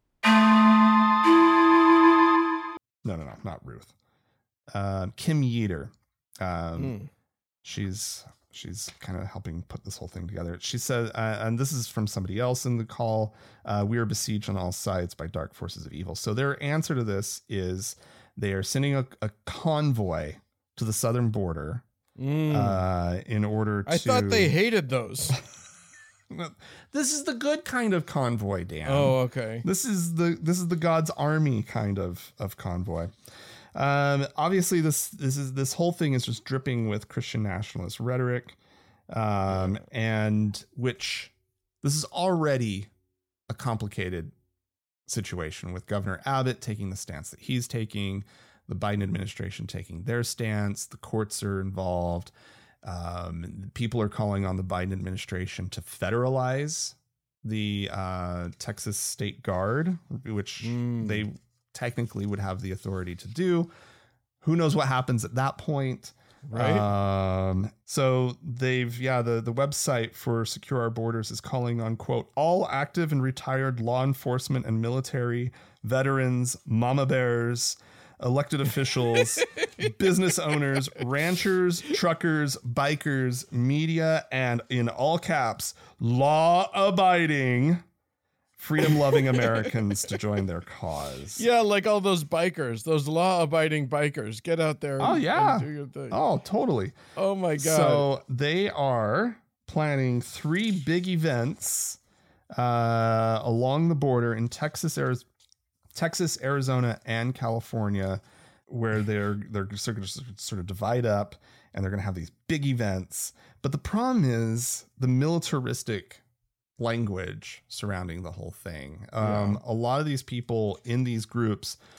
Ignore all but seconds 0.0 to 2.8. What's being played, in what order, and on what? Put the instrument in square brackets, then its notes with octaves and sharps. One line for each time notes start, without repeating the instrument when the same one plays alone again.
[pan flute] A3 [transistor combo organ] A5 C6 D#6
[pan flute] E4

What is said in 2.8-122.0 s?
No, no, no, not Ruth. Uh, Kim Yeater. Um, Hmm. She's she's kind of helping put this whole thing together. She said, uh, and this is from somebody else in the call. Uh, we are besieged on all sides by dark forces of evil. So their answer to this is they are sending a, a convoy to the southern border Mm. uh, in order to. I thought they hated those. This is the good kind of convoy, Dan. oh, okay. This is the this is the God's army kind of of convoy. Um, obviously, this this is this whole thing is just dripping with Christian nationalist rhetoric, um, and which this is already a complicated situation with Governor Abbott taking the stance that he's taking, the Biden administration taking their stance, the courts are involved. Um, people are calling on the Biden administration to federalize the uh, Texas State Guard, which Mm. they technically would have the authority to do. Who knows what happens at that point? Right. Um, so they've yeah the the website for Secure Our Borders is calling on quote all active and retired law enforcement and military veterans, mama bears, elected officials, business owners, ranchers, truckers, bikers, media, and in all caps, law abiding, freedom loving Americans to join their cause. yeah, like all those bikers, those law-abiding bikers. Get out there. Oh, and- yeah. and do your thing. Oh, totally. Oh, my god. So they are planning three big events uh, along the border in Texas, Ari- Texas, Arizona, and California, where they're they're sort of, sort of divide up, and they're going to have these big events. But the problem is the militaristic language surrounding the whole thing. Um, A lot of these people in these groups